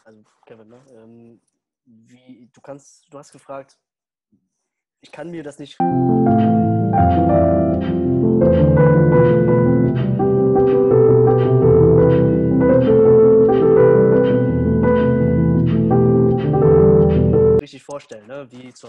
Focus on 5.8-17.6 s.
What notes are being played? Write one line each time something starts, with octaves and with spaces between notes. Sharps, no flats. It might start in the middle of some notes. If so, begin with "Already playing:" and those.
Already playing: F3 C4 G5
C3
A3
A2 F5
E3
A2
G3
G5
F2 F5
E3
D5
F2 E5
G3
C4
F3
C3
A3
E2 C5
D3
E2 B4
F3
B2 B4
A3
B2 B4
C4
C3
G3
C3 G4
C4
B3 G4
B3
B2 A4
B2
B3 G4
C3
E2 A4
E3
C3 B4
G3
C3
C4
B4
B2 C5
A3 A4
B2 A4
C4
B3
G4
E3 A4
C3 B4
G3
C4 B4
B2
E2
A3
B3 B4
C3
E2
E3
B2
A3
B2 G4
C4
C4
D3
G4
E2 A4
G3
E2
B2
E2 A4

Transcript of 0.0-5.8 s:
also Kevin, ne, ähm, wie du kannst, du hast gefragt, ich kann mir das nicht